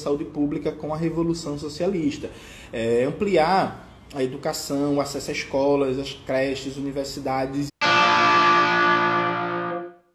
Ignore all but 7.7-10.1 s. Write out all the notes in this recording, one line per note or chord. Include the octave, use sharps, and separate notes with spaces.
F3 D4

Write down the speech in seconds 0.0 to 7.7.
saúde pública com a Revolução Socialista. É, ampliar a educação, o acesso às escolas, às creches, universidades